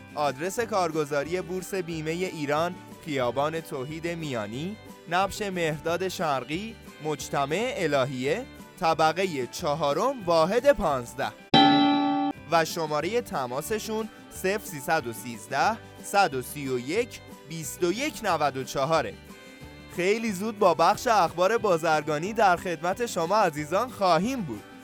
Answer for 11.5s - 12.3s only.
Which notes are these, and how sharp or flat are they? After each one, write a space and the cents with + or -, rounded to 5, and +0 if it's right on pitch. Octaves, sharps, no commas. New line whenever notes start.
D4 -35 E5 +0 G5 +0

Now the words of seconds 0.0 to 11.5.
آدرس کارگزاری بورس بیمه ایران خیابان توحید میانی نبش مهداد شرقی مجتمع الهیه طبقه چهارم واحد پانزده